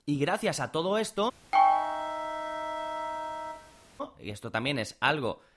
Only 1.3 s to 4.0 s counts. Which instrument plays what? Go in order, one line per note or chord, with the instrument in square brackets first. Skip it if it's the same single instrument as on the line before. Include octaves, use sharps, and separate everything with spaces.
[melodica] D#4 E5 [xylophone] G5 G#5 C#6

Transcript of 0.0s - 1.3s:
Y gracias a todo esto,